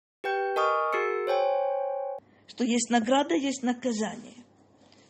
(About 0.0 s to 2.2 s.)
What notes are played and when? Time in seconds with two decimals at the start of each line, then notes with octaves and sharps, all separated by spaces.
0.24 G4 B4 G5 G6
0.56 A#4 D#5 G#5 C#6 D#6 F6
0.93 F#4 G#4 A#4 E6 C#7
1.27 C5 C#5 G5 G#5